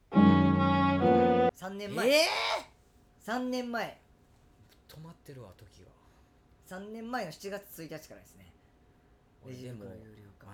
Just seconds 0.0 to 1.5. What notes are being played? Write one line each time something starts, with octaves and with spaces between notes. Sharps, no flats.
F#2 D#3 G#3 C#4
C#4
F3 A#3 B3 C#4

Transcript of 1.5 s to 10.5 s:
3年前、え 3年前。止まってるわ時が。3年前の7月1日からですね。でもジ袋有料化。